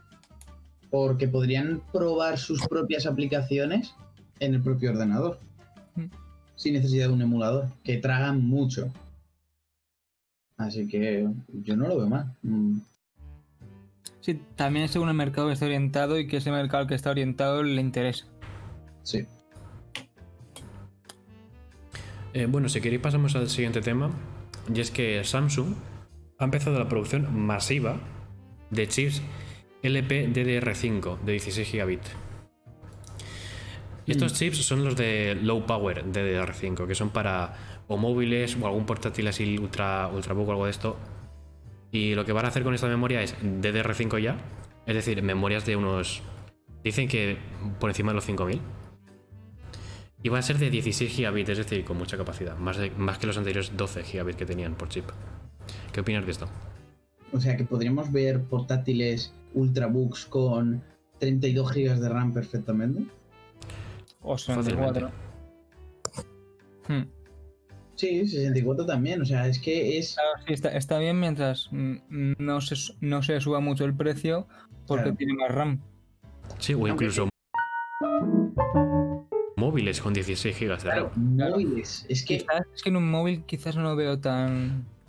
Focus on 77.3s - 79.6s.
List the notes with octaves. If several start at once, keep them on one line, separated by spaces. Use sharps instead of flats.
A#5 F#6
D4 D#5 E5 D#6
F3 G3 G#3 A#3 D#4 E4
C#2 A#2 C5 C#5 A5 C6
E2 D#3 D4 C#5 A5
G#4 A4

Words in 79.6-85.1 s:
móviles con 16 gigas de Claro, RAM. Claro. móviles. Es que. Quizás, es que en un móvil quizás no lo veo tan...